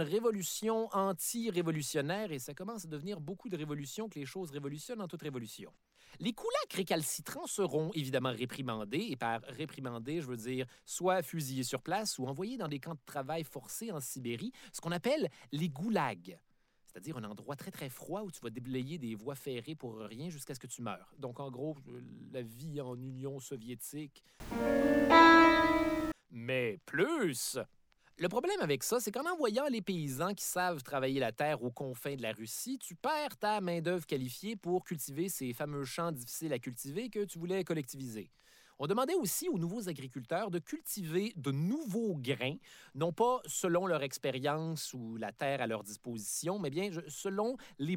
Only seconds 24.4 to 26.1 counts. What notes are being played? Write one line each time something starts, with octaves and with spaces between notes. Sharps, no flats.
A#3 A#4
D5
C#4 C#5
D4 D5
E4
D#4 D#5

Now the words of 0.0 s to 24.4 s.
révolution anti-révolutionnaire, et ça commence à devenir beaucoup de révolutions que les choses révolutionnent en toute révolution. Les koulaks récalcitrants seront évidemment réprimandés, et par réprimandés, je veux dire soit fusillés sur place ou envoyés dans des camps de travail forcés en Sibérie, ce qu'on appelle les goulags c'est-à-dire un endroit très très froid où tu vas déblayer des voies ferrées pour rien jusqu'à ce que tu meurs. Donc en gros, euh, la vie en Union soviétique,